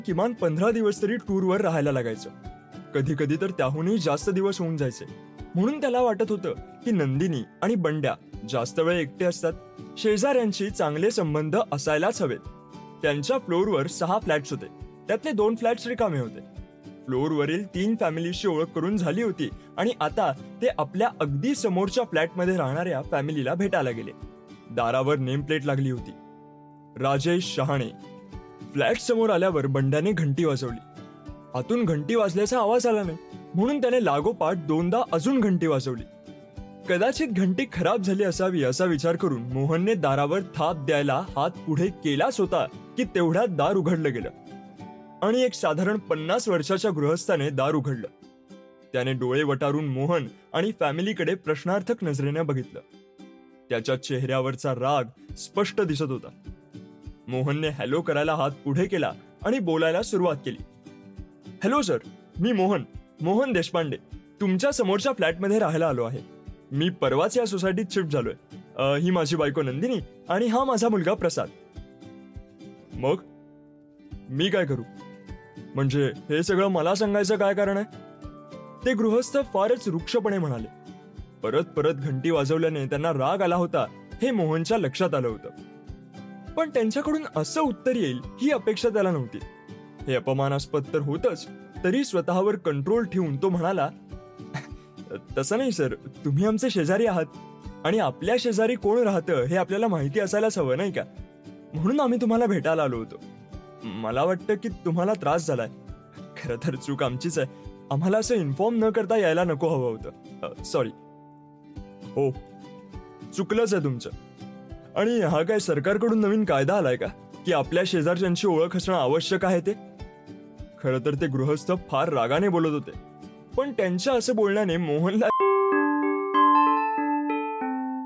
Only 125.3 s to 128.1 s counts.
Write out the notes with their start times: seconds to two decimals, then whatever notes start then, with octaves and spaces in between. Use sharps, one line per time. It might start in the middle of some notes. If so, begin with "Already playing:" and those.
Already playing: C6
125.40 G4
125.72 D4
126.03 G4
126.34 D4 C6
126.55 A5
126.67 A4
126.77 A5
126.98 D4
127.30 A4
127.61 C4